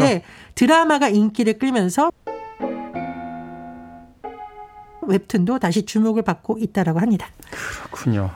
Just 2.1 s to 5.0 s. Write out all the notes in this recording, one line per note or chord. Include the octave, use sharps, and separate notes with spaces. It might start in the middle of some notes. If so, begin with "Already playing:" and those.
A4
G#3 B3 E4 G#4 C#5 D5
E2 C4 F4 C#7 D7
G#4 F#5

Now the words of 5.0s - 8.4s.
웹툰도 다시 주목을 받고 있다라고 합니다. 그렇군요.